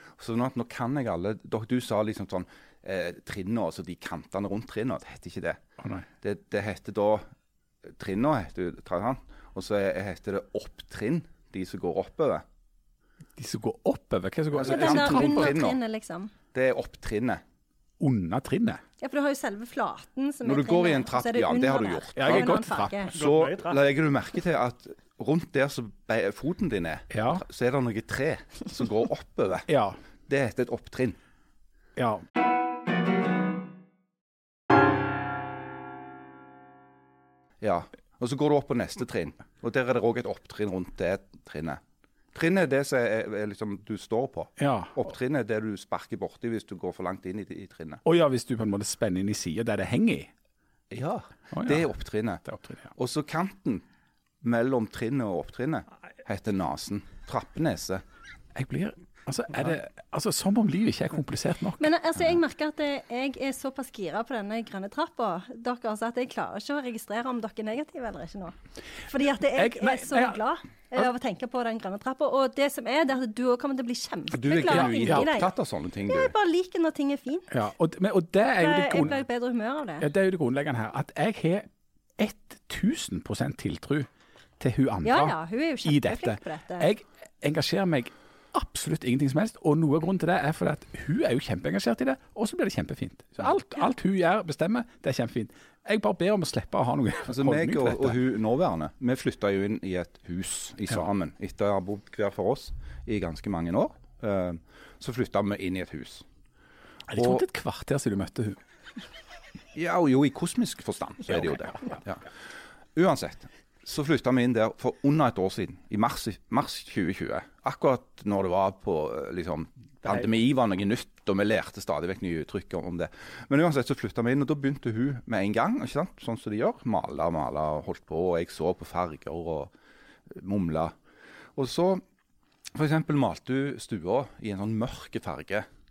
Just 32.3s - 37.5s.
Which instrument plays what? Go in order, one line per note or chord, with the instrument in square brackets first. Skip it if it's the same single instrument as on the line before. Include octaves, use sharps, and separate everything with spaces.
[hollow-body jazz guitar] B3 E4 B4 F#5
F3 A#3 B3 F#4 D5
F#3 G3 A#3 F#4
F#2 D#3 F#3 G#3 B3
[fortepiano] C2 G2 C#3 G#5 C6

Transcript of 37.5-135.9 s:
Ja. Og så går du opp på neste trinn, og der er det òg et opptrinn rundt det trinnet. Trinnet er det som er, er liksom du står på. ja. Opptrinnet er det du sparker borti hvis du går for langt inn i, i trinnet. Og ja, hvis du på en måte spenner inn i sida der det henger i. Ja, Å, ja. det er opptrinnet. Det er opptrinnet, ja. Og så kanten mellom trinnet og opptrinnet heter nasen. Trappenese. Jeg blir Altså, er det altså, Som om livet ikke er komplisert nok. Men altså, jeg merker at eh, jeg er såpass gira på denne grønne trappa deres at jeg klarer ikke å registrere om dere er negative eller ikke nå. Fordi at jeg, Jeg- nei, er så jeg- glad av å tenke på den grønne trappa. Og det som er, det er at du òg kommer til å bli Du kjempeglad inni deg. Du er opptatt av sånne ting, du. Jeg bare liker når ting er fint. Ja, og, men, og det er jo det Jeg blir i bedre humør av det. Ja, det er jo det grunnleggende her. At jeg har 1000 tiltro til hun andre Ja, ja, hun er jo i dette. på dette. Jeg engasjerer meg absolutt ingenting som helst, og noe av grunnen til det er fordi at hun er jo kjempeengasjert i det, og så blir det kjempefint. Så alt, alt hun gjør, bestemmer, det er kjempefint. Jeg bare ber om å slippe å ha noe Altså, meg og, og hun nåværende, vi flytta jo inn i et hus i sammen etter å ha bodd hver for oss i ganske mange år. Eh, så flytta vi inn i et hus. Jeg trodde et kvarter siden du møtte hun. Ja, og jo, i kosmisk forstand så er det jo det. Ja. Uansett, så flytta vi inn der for under et år siden, i mars, mars 2020. Akkurat når det var på eh, liksom Pandemi var noe nytt, og vi lærte stadig vekk nye uttrykk om det. Men uansett så flytta vi inn, og da begynte hun med en gang, ikke sant? sånn som de gjør. Male og male og holdt på, og jeg så på farger og mumla. Og så f.eks. malte hun stua i en sånn mørk farge.